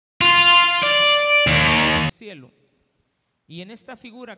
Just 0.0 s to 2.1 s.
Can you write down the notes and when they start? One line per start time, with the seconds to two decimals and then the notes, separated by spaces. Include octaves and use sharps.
0.21 F4
0.83 D5
1.47 D#2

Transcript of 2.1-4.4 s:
cielo. Y en esta figura